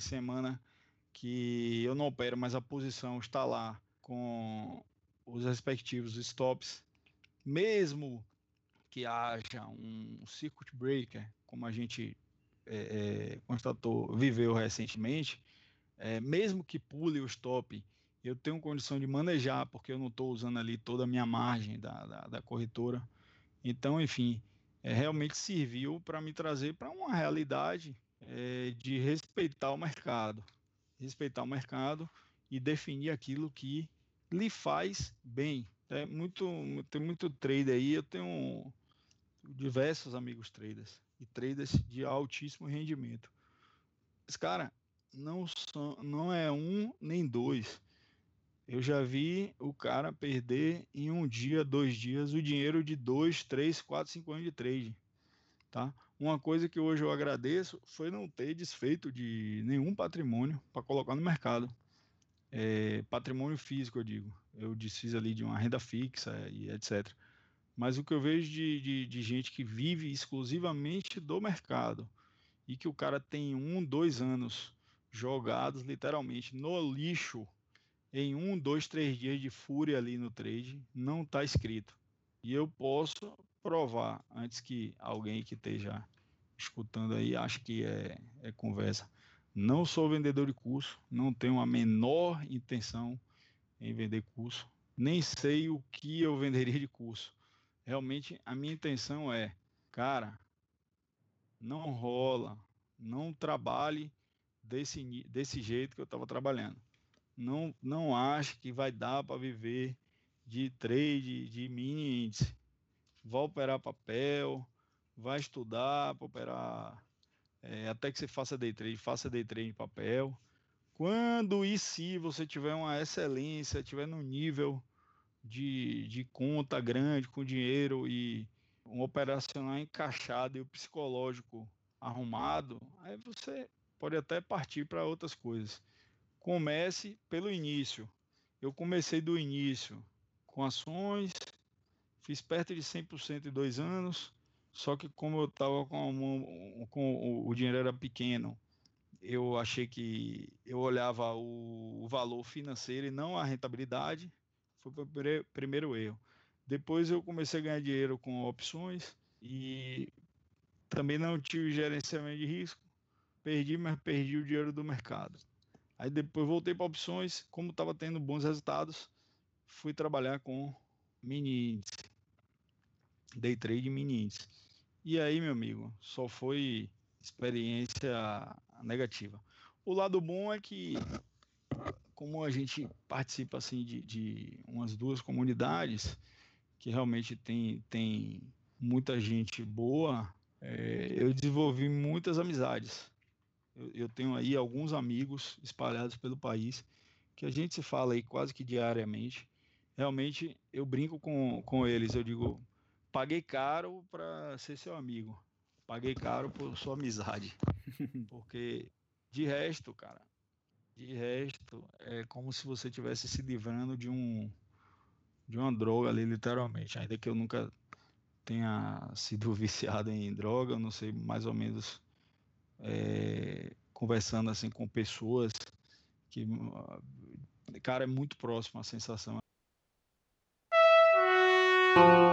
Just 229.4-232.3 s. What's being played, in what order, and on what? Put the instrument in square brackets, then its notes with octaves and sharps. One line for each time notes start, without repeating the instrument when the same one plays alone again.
[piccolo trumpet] E5
F#4
[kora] F3